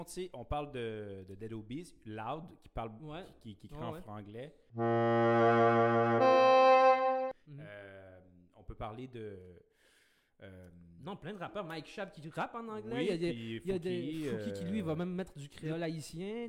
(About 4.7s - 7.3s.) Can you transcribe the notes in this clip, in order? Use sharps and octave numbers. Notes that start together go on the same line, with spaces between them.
A#2
C4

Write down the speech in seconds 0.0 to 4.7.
Tu sais, on parle de, de Dead Obies, Loud, qui parle, Ouais. qui, qui, qui Ouais.